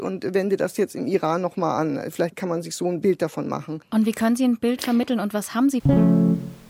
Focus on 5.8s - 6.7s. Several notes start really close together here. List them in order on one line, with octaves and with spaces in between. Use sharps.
C#3 C#4 F3 A3